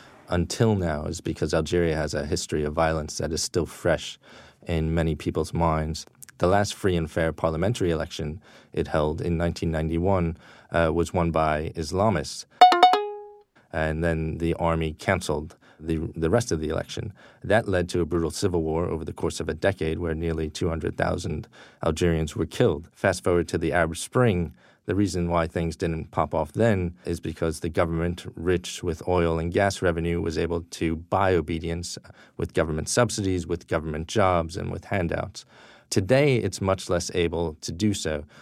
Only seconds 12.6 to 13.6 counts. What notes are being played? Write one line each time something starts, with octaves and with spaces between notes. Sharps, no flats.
F#5
F4
F#5
G#4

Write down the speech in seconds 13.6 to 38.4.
and then the army cancelled the, the rest of the election. That led to a brutal civil war over the course of a decade where nearly 200,000 Algerians were killed. Fast forward to the Arab Spring, the reason why things didn't pop off then is because the government, rich with oil and gas revenue, was able to buy obedience with government subsidies, with government jobs, and with handouts. Today, it's much less able to do so.